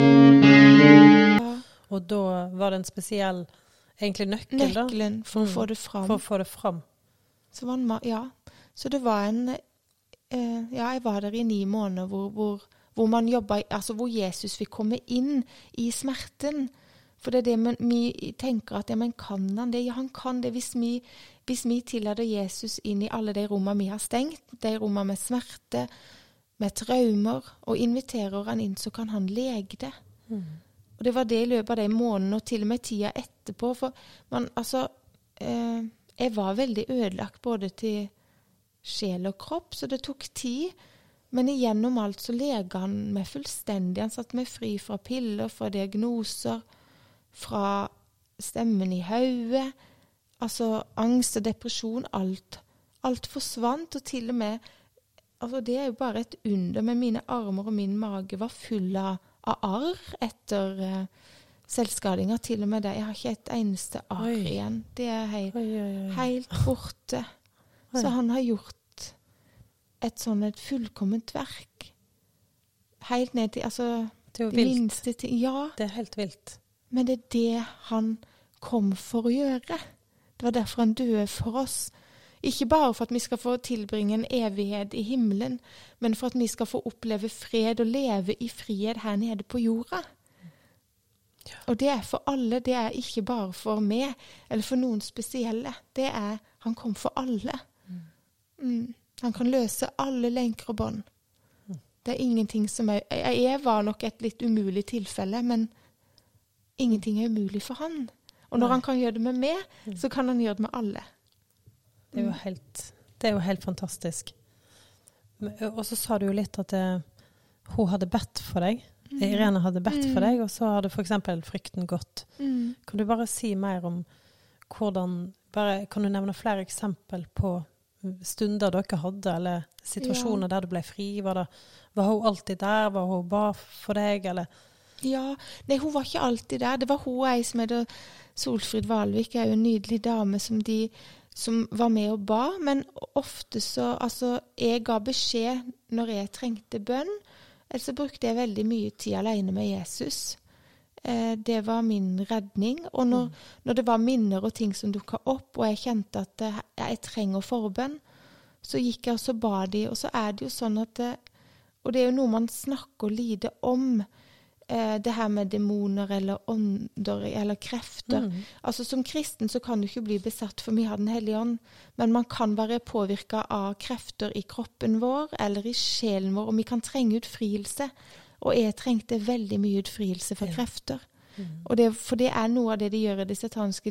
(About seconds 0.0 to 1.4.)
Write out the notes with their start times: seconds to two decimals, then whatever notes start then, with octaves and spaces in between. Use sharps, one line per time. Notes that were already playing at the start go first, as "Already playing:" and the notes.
Already playing: C#3 A#3
0.42 C#3 G#3
0.78 D3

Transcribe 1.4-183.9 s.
da, og da var det en spesiell egentlig nøkkel, da? Nøkkelen for å Mm. få det fram. For å få det fram. Så, en, ja. så det var en eh, Ja, jeg var der i ni måneder hvor, hvor, hvor man jobba Altså hvor Jesus fikk komme inn i smerten. For det er det man, vi tenker at ja, men kan han det? Ja, han kan det hvis vi, hvis vi tillater Jesus inn i alle de rommene vi har stengt, de rommene med smerte, med traumer, og inviterer han inn, så kan han lege det. Og det var det i løpet av de månedene, og til og med tida etterpå. For man, altså eh, Jeg var veldig ødelagt både til sjel og kropp, så det tok tid. Men igjennom alt så lega han meg fullstendig. Han satte meg fri fra piller, fra diagnoser, fra stemmen i hodet. Altså angst og depresjon. Alt. Alt forsvant, og til og med Altså, det er jo bare et under, men mine armer og min mage var full av, av arr etter uh, selvskadinga. Til og med det. Jeg har ikke et eneste arr Oi. igjen. Det er helt, Oi, oi, helt borte. Så han har gjort et sånn et fullkomment verk. Helt ned til altså Det er jo de vilt. minste ting. Ja, Det er helt vilt. men det er det han kom for å gjøre. Det var derfor han døde for oss. Ikke bare for at vi skal få tilbringe en evighet i himmelen, men for at vi skal få oppleve fred og leve i frihet her nede på jorda. Og det er for alle, det er ikke bare for meg, eller for noen spesielle. Det er Han kom for alle. Mm. Han kan løse alle lenker og bånd. Det er ingenting som er jeg, jeg var nok et litt umulig tilfelle, men ingenting er umulig for han. Og når Nei. han kan gjøre det med meg, så kan han gjøre det med alle. Det er jo helt, det er jo helt fantastisk. Og så sa du jo litt at det, hun hadde bedt for deg. Irene hadde bedt for deg, og så hadde f.eks. frykten gått. Kan du bare si mer om hvordan bare, Kan du nevne flere eksempel på stunder dere hadde, eller situasjoner der du ble fri? Var, det, var hun alltid der? Var hun ba for deg, eller? Ja, nei, hun var ikke alltid der. Det var hun og ei som heter Solfrid Valvik, en nydelig dame som de som var med og ba, men ofte så Altså, jeg ga beskjed når jeg trengte bønn, eller så brukte jeg veldig mye tid alene med Jesus. Eh, det var min redning. Og når, når det var minner og ting som dukka opp, og jeg kjente at eh, jeg trenger forbønn, så gikk jeg og så ba de, og så er det jo sånn at det, og det er jo noe man snakker lite om. Eh, det her med demoner eller ånder eller krefter. Mm. Altså Som kristen så kan du ikke bli besatt, for vi har Den hellige ånd. Men man kan være påvirka av krefter i kroppen vår eller i sjelen vår, og vi kan trenge utfrielse. Og jeg trengte veldig mye utfrielse for Ja. krefter. Mm. Og det, for det er noe av det de gjør i det satanske.